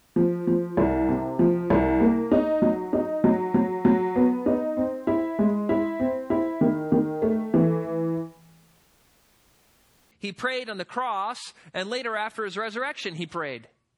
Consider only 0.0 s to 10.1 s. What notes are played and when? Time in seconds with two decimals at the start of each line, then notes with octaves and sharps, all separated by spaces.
0.16 F3
0.47 F3
0.77 C2
1.09 C3
1.39 F3
1.70 C2
2.00 A#3
2.31 D#4
2.62 F#3
2.93 D#4
3.24 F#3
3.54 F#3
3.85 F#3
4.16 B3
4.46 D#4
4.77 C4
5.07 E4
5.39 G#3
5.69 E4
6.00 C4
6.30 E4
6.61 D#3
6.92 D#3
7.22 A3
7.54 E3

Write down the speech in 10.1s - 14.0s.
He prayed on the cross. And later, after his resurrection, he prayed.